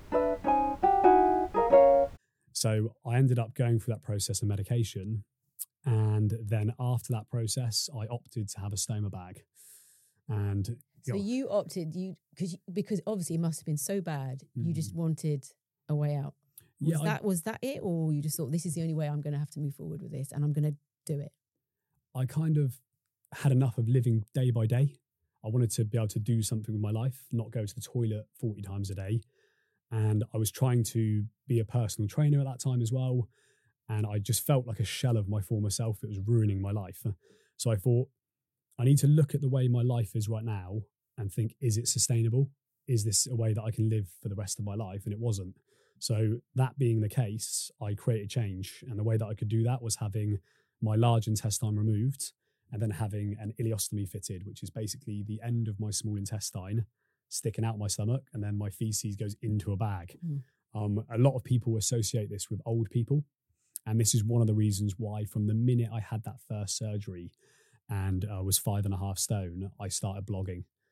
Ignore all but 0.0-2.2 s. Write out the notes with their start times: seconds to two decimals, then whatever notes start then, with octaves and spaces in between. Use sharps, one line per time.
0.12 D4 B4 E5
0.44 C#4 D#4 C5 G#5
0.82 F#4 G4
1.04 D#4 E4 F#4 G#5
1.54 G#4 A#4 F5
1.70 C#4 A#4 C#5 F5